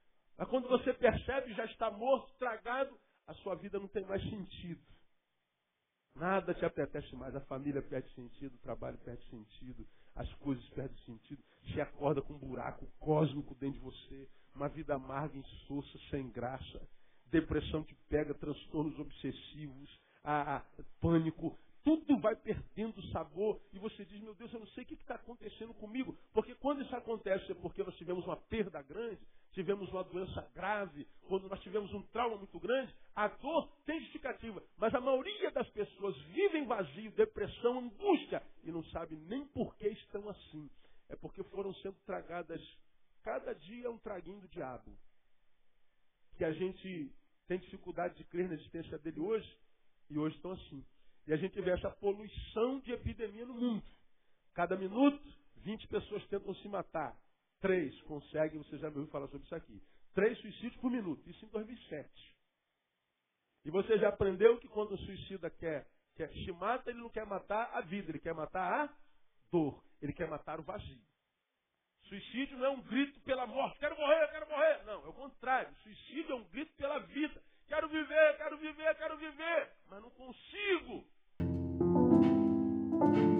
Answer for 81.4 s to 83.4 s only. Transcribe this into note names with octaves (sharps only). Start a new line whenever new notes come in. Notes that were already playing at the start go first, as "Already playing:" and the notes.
Already playing: F2 C3 E3
F3
B3 D4
G#2 E3 C4 E4
E4
G#2 E3 D4 F4
F3 A3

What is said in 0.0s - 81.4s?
Mas quando você percebe já está morto, tragado, a sua vida não tem mais sentido. Nada te apetece mais. A família perde sentido, o trabalho perde sentido, as coisas perdem sentido. Se acorda com um buraco cósmico dentro de você, uma vida amarga, insossa, sem graça. Depressão que pega, transtornos obsessivos, a, a, pânico, tudo vai perdendo sabor e você diz, meu Deus, eu não sei o que está acontecendo comigo. Porque quando isso acontece é porque nós tivemos uma perda grande, tivemos uma doença grave, quando nós tivemos um trauma muito grande, a dor tem justificativa. Mas a maioria das pessoas vivem vazio, depressão, angústia e não sabe nem por que estão assim. É porque foram sendo tragadas, cada dia um traguinho do diabo. Que a gente tem dificuldade de crer na existência dele hoje e hoje estão assim. E a gente vê essa poluição de epidemia no mundo. Cada minuto, 20 pessoas tentam se matar. Três conseguem, você já me ouviu falar sobre isso aqui. Três suicídios por minuto. Isso em 2007. E você já aprendeu que quando o suicida quer, quer se mata, ele não quer matar a vida, ele quer matar a dor. Ele quer matar o vazio. Suicídio não é um grito pela morte. Quero morrer, quero morrer. Não, é o contrário. Suicídio é um grito pela vida. Quero viver, quero viver, quero viver, mas não consigo.